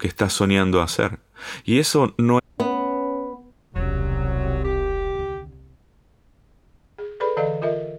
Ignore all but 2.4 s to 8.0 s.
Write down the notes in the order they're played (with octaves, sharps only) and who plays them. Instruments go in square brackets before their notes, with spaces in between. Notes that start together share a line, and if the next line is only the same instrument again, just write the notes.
[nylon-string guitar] B3 [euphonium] C#4
[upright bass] E1 C#4 [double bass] C2 C3 [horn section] F#3
[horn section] G4
[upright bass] D#2 D3
[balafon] G#4
G#4 A4 B4 D5 B5
D3 E3 A4 D5 D#5 F5
F4 A#4 D#5 E5